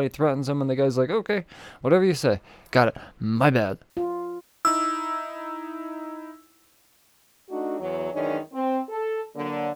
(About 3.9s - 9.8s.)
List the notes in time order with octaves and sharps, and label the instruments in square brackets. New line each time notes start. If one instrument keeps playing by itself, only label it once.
[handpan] F4
[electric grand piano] D#4 E4 [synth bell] E6
[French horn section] A3 D4 D#4 F#4
E2 F#3
F#2 D#3 E3 G#3 C#4 D4
C4
A4
D3 F#3 A#3